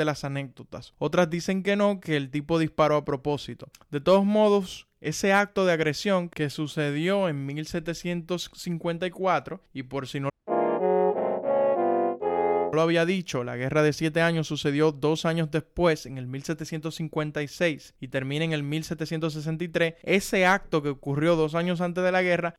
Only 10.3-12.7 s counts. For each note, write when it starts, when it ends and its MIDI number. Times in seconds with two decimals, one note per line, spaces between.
10.48 10.79 52
10.48 10.79 56
10.48 10.79 58
10.48 10.79 62
10.48 10.79 65
10.80 11.11 54
10.80 11.11 68
11.12 11.37 37
11.12 11.37 46
11.12 11.37 54
11.12 11.37 56
11.12 11.37 57
11.12 11.37 60
11.43 11.73 38
11.43 11.73 47
11.43 11.73 57
11.43 11.73 61
11.76 12.11 48
11.76 12.11 55
11.76 12.11 59
11.76 12.11 65
12.22 12.67 41
12.22 12.67 68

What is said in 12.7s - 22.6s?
lo había dicho, la guerra de siete años sucedió dos años después, en el 1756, y termina en el 1763, ese acto que ocurrió dos años antes de la guerra